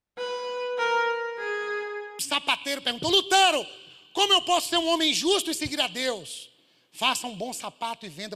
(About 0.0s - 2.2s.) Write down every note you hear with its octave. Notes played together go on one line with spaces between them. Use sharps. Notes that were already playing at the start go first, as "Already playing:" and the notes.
B4
A#4
G#4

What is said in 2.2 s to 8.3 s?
sapateiro perguntou: Lutero, como eu posso ser um homem justo e seguir a Deus? Faça um bom sapato e venda